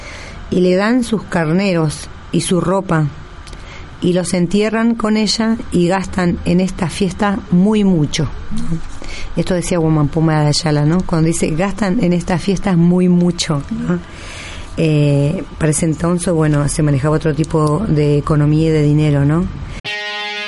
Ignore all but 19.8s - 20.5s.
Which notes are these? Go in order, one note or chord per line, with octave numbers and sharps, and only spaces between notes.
G#3